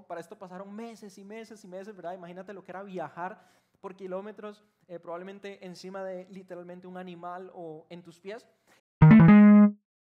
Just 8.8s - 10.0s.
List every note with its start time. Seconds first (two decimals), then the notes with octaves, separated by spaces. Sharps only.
9.02 D#3
9.11 A3
9.19 E3
9.28 G#3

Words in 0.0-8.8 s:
Para esto pasaron meses y meses y meses, ¿verdad? Imagínate lo que era viajar por kilómetros, eh, probablemente encima de literalmente un animal o en tus pies.